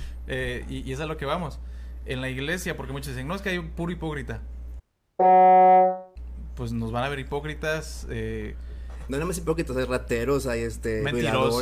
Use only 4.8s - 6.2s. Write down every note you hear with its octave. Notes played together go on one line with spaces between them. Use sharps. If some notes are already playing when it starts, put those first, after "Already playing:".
F#3